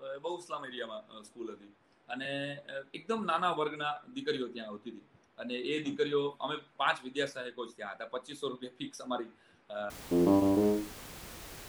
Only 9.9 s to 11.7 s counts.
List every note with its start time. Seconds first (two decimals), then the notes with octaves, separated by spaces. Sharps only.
10.11 F2
10.26 G2
10.41 G2
10.56 G#2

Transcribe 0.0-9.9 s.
બહુ ઇસ્લામ એરિયામાં સ્કૂલ હતી. અને એકદમ નાના વર્ગના દીકરીઓ ત્યાં આવતી હતી. અને એ દીકરીઓ, અમે પાંચ વિદ્યા સહાયકો જ ત્યાં હતા. પચીસો રૂપિયા ફિક્સ અમારી